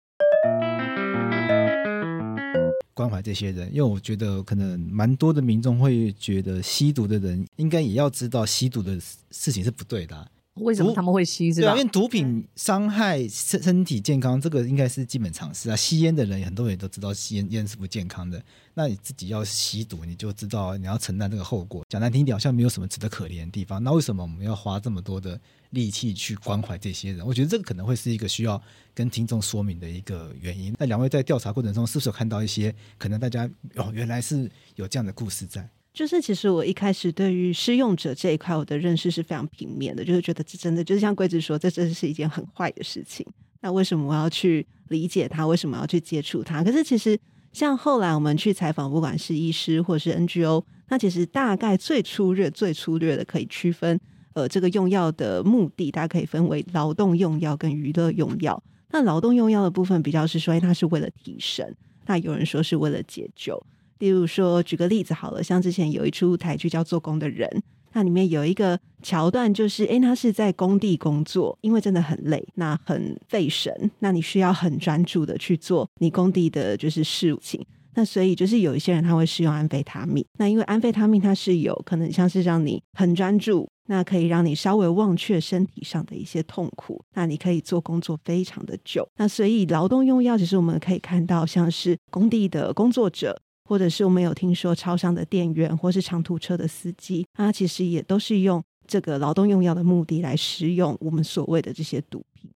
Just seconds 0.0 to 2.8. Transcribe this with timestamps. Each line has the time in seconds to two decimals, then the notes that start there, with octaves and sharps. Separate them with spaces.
0.20 D5
0.32 D#5
0.43 A#2 E5
0.62 E4
0.79 C4
0.97 G3
1.14 A#2
1.32 E4
1.49 A2 D#5
1.67 C#4
1.85 G#3
2.02 E3
2.20 A2
2.37 C#4
2.54 E2 C5